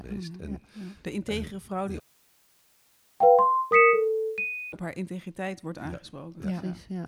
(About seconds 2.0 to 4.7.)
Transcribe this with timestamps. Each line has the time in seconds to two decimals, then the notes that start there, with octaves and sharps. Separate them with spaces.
3.20 B4 F5 G5
3.39 C6
3.71 A#4 D#6 B6 C#7 E7
3.93 A4
4.38 D#7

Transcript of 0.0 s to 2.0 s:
geweest. En, Ja. De integere vrouw die Ja.